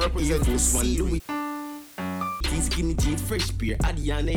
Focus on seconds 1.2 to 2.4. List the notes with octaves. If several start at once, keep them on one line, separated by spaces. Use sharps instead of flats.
D4
F#2
D6